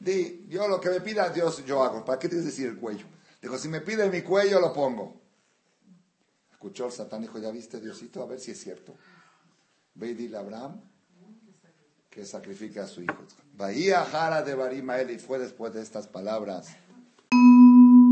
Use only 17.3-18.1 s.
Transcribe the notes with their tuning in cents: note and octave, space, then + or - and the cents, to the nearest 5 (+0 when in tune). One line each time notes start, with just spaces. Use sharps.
B3 +0